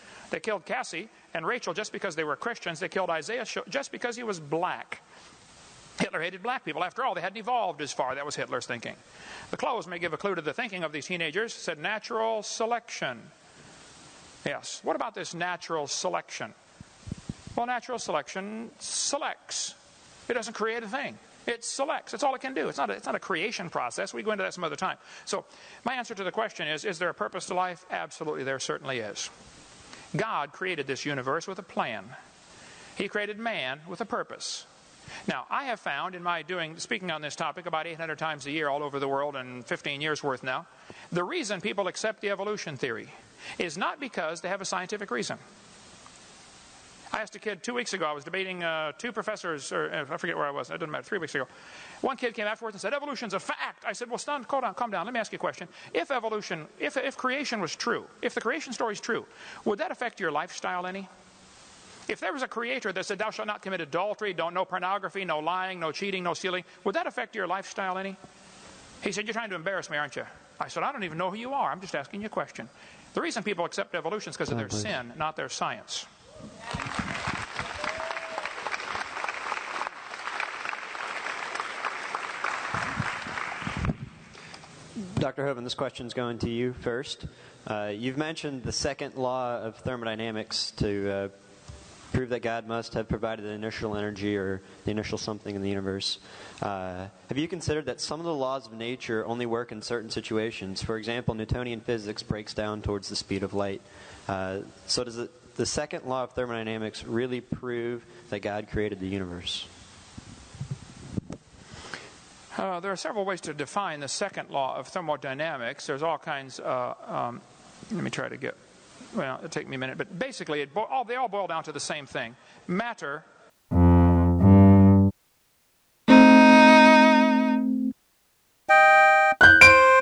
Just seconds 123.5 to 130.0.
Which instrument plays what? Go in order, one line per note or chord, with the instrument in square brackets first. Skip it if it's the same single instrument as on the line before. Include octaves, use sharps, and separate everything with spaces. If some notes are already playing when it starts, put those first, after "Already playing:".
[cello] F2
G2
[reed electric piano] A3 C4 [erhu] D#4
[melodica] D#5 G5
[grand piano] F#6 G6
[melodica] C5 [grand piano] D7